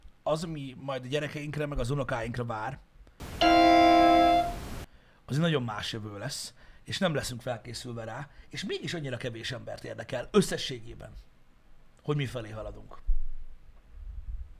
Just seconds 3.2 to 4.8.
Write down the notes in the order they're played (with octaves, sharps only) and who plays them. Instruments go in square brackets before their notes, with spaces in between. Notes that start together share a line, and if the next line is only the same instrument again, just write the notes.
[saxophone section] C4 D#4 E4 [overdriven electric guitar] F5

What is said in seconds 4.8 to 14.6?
az egy nagyon más jövő lesz, és nem leszünk felkészülve rá, és mégis annyira kevés embert érdekel összességében, hogy mi felé haladunk.